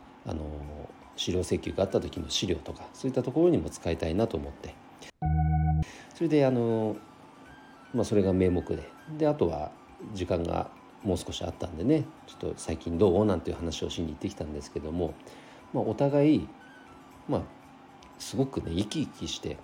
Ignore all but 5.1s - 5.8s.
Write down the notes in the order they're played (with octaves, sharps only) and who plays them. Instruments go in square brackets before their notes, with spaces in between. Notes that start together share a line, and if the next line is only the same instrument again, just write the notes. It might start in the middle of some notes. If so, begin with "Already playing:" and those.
[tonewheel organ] D#2 D#3 F#5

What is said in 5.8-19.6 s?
それであの、まあ、それが名目で。であとは時間がもう少しあったんでねちょっと最近どうなんていう話をしに行ってきたんですけどもまあ、お互い、まあ、すごくね生き生きして